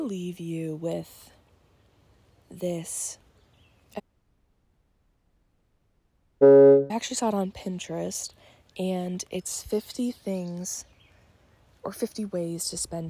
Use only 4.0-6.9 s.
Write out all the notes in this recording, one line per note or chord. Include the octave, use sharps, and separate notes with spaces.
C#3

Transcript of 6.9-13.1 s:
actually saw it on Pinterest and it's 50 things or 50 ways to spend